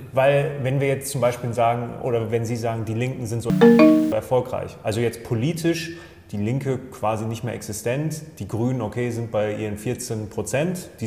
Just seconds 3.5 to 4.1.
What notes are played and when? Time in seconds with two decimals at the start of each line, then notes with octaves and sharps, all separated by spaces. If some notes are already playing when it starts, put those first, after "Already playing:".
Already playing: D#3 F#3 D4
3.61 A#3 A#4
3.79 D#4 D#5